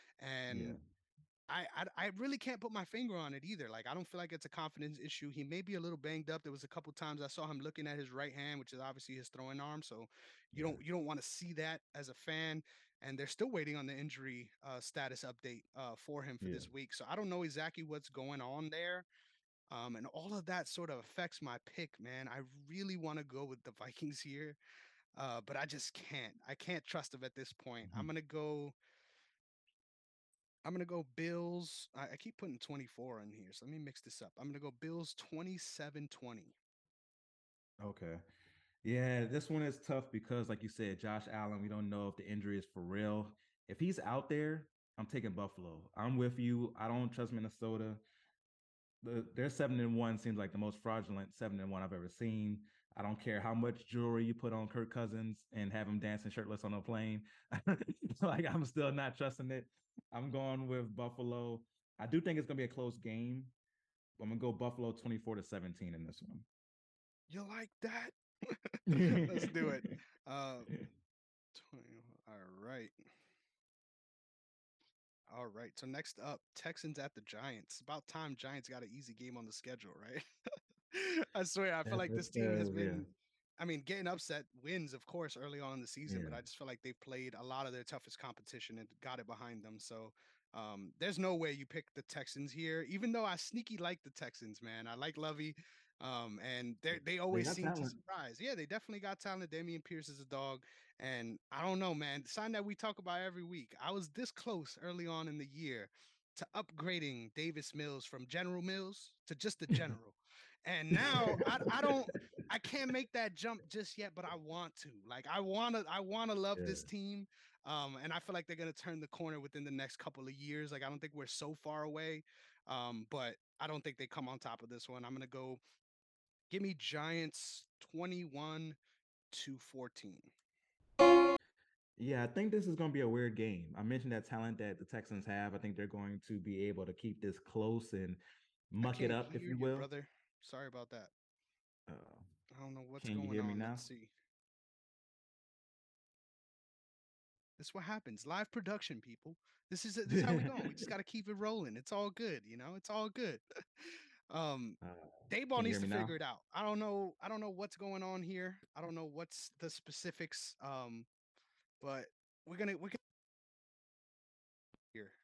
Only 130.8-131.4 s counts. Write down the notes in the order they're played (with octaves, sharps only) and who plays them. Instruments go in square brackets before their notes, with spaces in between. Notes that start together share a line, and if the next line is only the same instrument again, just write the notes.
[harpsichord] C#4 [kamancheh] F4